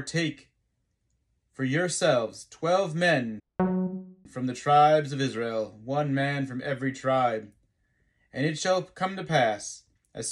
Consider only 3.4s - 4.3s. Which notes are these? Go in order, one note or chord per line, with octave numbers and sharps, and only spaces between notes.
F#3